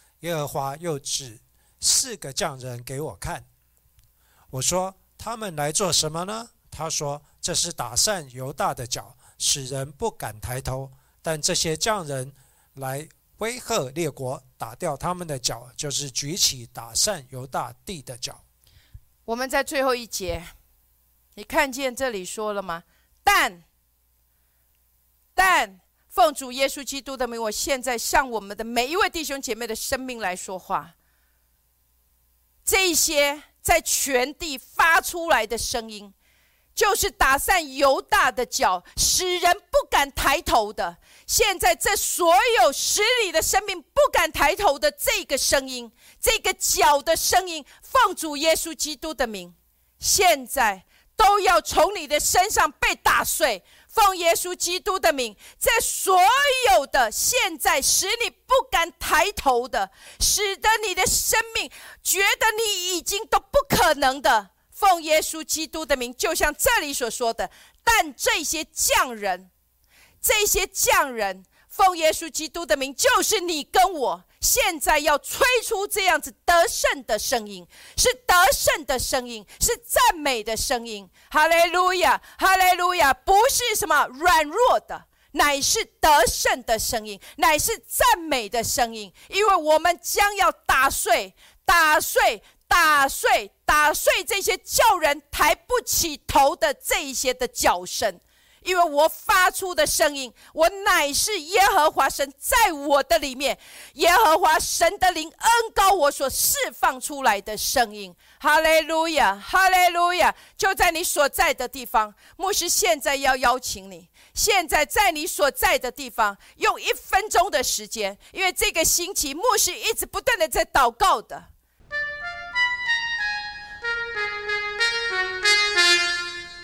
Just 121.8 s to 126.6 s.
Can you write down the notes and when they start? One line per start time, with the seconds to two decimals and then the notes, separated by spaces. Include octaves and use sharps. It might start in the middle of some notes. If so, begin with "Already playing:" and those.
121.92 D5
122.23 F5
122.55 B5
122.88 A#5
123.19 G#5
123.83 A#4
124.16 G#4
124.48 G#4
124.79 A#4
125.11 F#4
125.44 G#4
125.76 F4